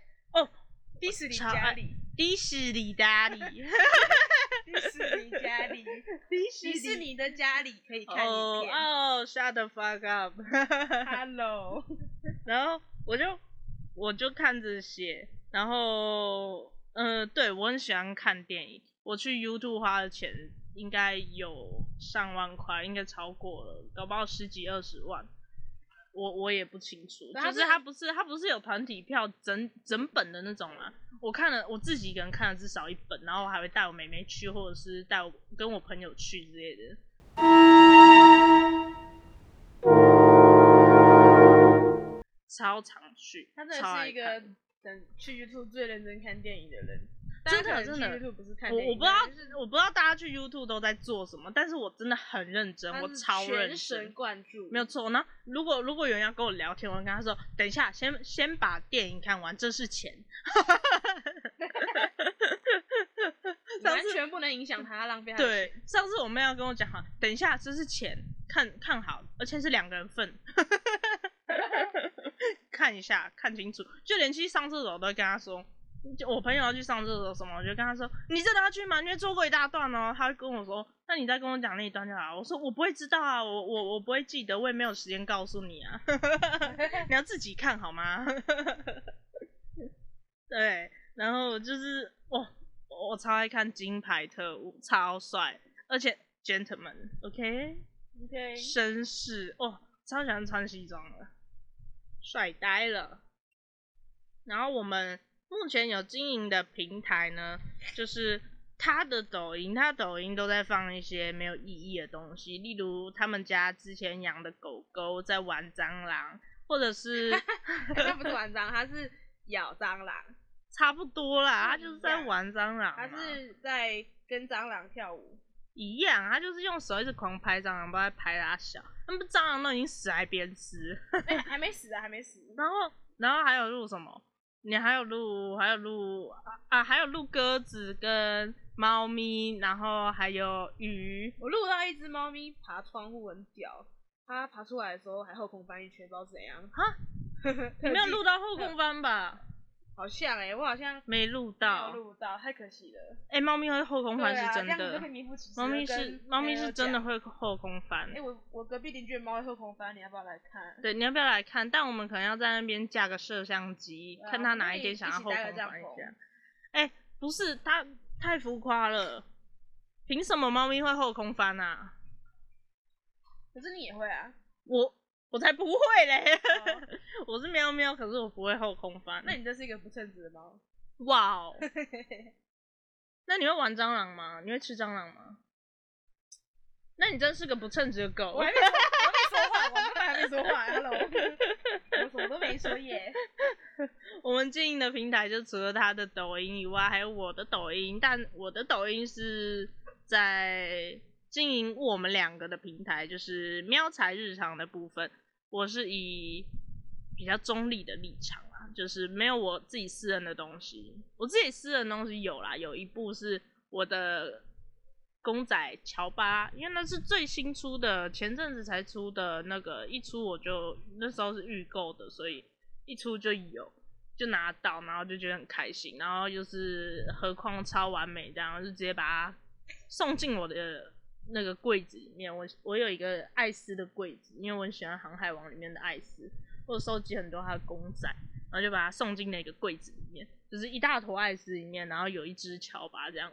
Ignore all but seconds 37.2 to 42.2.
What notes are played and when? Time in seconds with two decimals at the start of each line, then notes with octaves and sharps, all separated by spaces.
37.40 E4 A#5
39.86 A2 D#3 F4 F#4 A#4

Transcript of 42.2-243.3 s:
超常去。他真的是一个 等去 YouTube 最认真看电影的人。真的真的，我我不知道，我不知道大家去 YouTube 都在做什么，但是我真的很认真，我超认真，贯注，没有错。那如果如果有人要跟我聊天，我会跟他说，等一下，先先把电影看完，这是钱。完全不能影响他，浪费他对，上次我妹要跟我讲哈，等一下这是钱，看看好，而且是两个人份，看一下看清楚，就连去上厕所我都会跟他说。就我朋友要去上厕所什么，我就跟他说：“你真的要去吗？因为做过一大段哦。”他会跟我说：“那你再跟我讲那一段就好。”我说：“我不会知道啊，我我我不会记得，我也没有时间告诉你啊，你要自己看好吗？”对，然后就是哇，我超爱看《金牌特务》，超帅，而且 gentleman，OK，、OK，绅士，哦，超喜欢穿西装的，帅呆了。然后我们目前有经营的平台呢，就是他的抖音，他抖音都在放一些没有意义的东西，例如他们家之前养的狗狗在玩蟑螂，或者是他不是玩蟑螂，他是咬蟑螂，差不多啦，他就是在玩蟑螂嘛，他是在跟蟑螂跳舞。一样，他就是用手一直狂拍蟑螂，不知道拍他小，那不蟑螂都已经死还边吃，哎、还没死啊，还没死。然后然后还有录什么？你还有录还有录啊啊，还有录鸽子跟猫咪，然后还有鱼，我录到一只猫咪爬窗户很屌，它爬出来的时候还后空翻一圈，不知道怎样。哈，你没有录到后空翻吧？好像哎、我好像没录到没，录到，太可惜了。哎、猫咪会后空翻是真的猫咪是猫咪是。真的会后空翻哎、。我我隔壁邻居的猫会后空翻，你要不要来看？对，你要不要来看？但我们可能要在那边架个摄像机，啊看他哪一天想要后空翻一下。哎、不是，他太浮夸了，凭什么猫咪会后空翻啊？可是你也会啊？我我才不会嘞！哦我是喵喵，可是我不会后空翻。那你真是一个不称职的猫。哇哦，那你会玩蟑螂吗？你会吃蟑螂吗？那你真是个不称职的狗我。还没说，我还没说话，我还没说话。Hello，我什么都没说耶。我们经营的平台就除了他的抖音以外，还有我的抖音，但我的抖音是在经营我们两个的平台，就是喵财日常的部分。我是以比较中立的立场啊，就是没有我自己私人的东西。我自己私人的东西有啦，有一部是我的公仔乔巴，因为那是最新出的，前阵子才出的那个，一出我就那时候是预购的，所以一出就有，就拿到，然后就觉得很开心，然后就是何况超完美，这样就直接把它送进我的那个柜子里面。我我有一个艾斯的柜子，因为我很喜欢《航海王》里面的艾斯，我收集很多他的公仔，然后就把它送进那个柜子里面，就是一大坨艾斯里面，然后有一只乔巴这样。